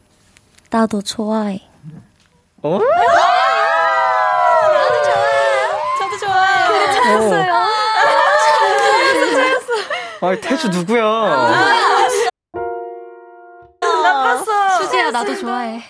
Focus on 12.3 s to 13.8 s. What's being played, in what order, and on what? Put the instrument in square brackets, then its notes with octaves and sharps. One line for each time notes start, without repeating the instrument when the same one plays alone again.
[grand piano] F4 F#4 A#4 F5